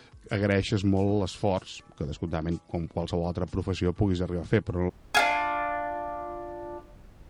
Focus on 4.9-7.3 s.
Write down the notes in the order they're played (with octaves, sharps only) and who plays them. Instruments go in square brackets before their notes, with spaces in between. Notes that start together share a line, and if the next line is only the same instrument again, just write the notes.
[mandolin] D4 F4 G#4